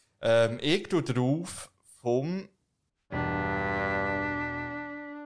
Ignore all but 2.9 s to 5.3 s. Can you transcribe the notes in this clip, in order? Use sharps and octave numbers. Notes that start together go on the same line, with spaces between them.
E1 G2 D4 B6